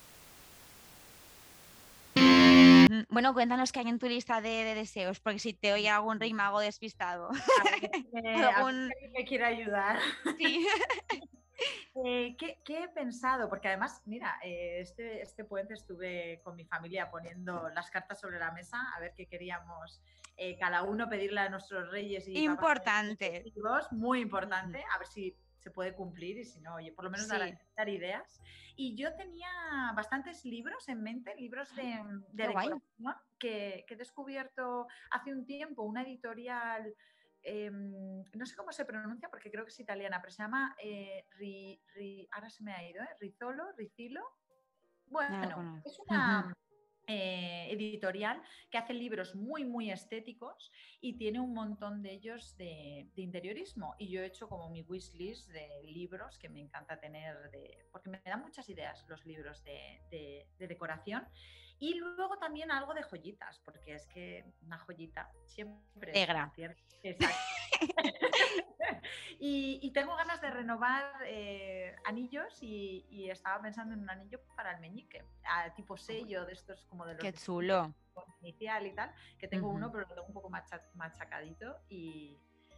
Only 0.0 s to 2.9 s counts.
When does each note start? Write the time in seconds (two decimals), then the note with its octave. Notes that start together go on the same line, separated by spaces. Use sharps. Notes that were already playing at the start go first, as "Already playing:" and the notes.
2.17 F3 C4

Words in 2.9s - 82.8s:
Bueno, cuéntanos qué hay en tu lista de, deseos, porque si te oye algún rey mago despistado. me quiere ayudar. Sí. Eh, ¿qué, he pensado? Porque además, mira, eh, este, este puente estuve con mi familia poniendo las cartas sobre la mesa a ver qué queríamos eh, cada uno pedirle a nuestros reyes. Y importante. muy importante. A ver si se puede cumplir y si no, oye, por lo menos dar, ideas. Y yo tenía bastantes libros en mente, libros de, decoración que, he descubierto hace un tiempo, una editorial, em, no sé cómo se pronuncia porque creo que es italiana, pero se llama, eh, ahora se me ha ido, ¿eh? Rizolo, Ricilo. Bueno, es una... Eh, editorial que hace libros muy, muy estéticos y tiene un montón de ellos de, interiorismo. Y yo he hecho como mi wishlist de libros que me encanta tener, de, porque me dan muchas ideas los libros de, decoración. Y luego también algo de joyitas, porque es que una joyita siempre... Negra. Exacto. y, tengo ganas de renovar eh, anillos y, estaba pensando en un anillo para el meñique, tipo sello de estos como de los... Qué chulo. Inicial y tal, que tengo uno pero lo tengo un poco machacadito y,